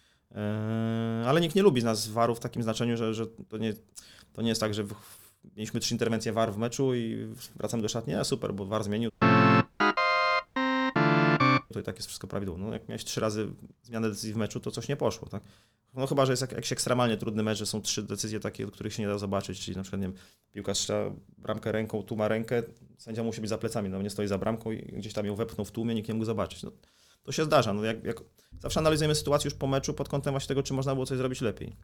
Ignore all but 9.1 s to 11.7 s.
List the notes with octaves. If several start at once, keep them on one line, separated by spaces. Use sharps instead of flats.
A2 C3 F3 A3 C#4 E5
G#3 D#4 F#4 F5 B5 F6
C5 D#5 F5 C6
C4 A#5
D3 E3 A3 F4
C3 D4 C#6 D6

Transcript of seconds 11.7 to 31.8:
to i tak jest wszystko prawidłowo. No, jak miałeś trzy razy zmianę decyzji w meczu, to coś nie poszło, tak? No chyba, że jest jak, jakiś ekstremalnie trudny mecz, że są trzy decyzje takie, których się nie da zobaczyć, czyli na przykład, nie wiem, piłka strzela bramkę ręką, tu ma rękę, sędzia musi być za plecami, no nie stoi za bramką i gdzieś tam ją wepchnął w tłumie, nikt nie mógł zobaczyć. No, to się zdarza. No jak, jak zawsze analizujemy sytuację już po meczu pod kątem właśnie tego, czy można było coś zrobić lepiej.